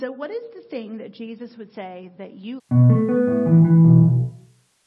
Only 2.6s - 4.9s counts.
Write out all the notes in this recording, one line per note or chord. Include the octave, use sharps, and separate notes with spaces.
B2
A3
B3
A2
E3
E3
B1
B1